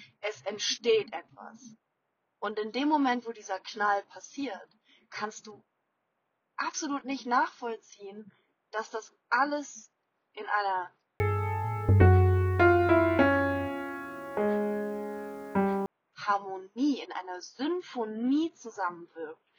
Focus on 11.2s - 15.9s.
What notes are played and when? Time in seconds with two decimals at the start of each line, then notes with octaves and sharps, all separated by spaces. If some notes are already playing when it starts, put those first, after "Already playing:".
Already playing: G2 G#4 A4
11.64 A2
11.76 G#2
11.89 G2
12.00 F#2 F#4
12.59 F4
12.89 E4
13.19 C#4
14.37 G#3
15.55 G3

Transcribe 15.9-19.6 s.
Harmonie, in einer Symphonie zusammenwirkt,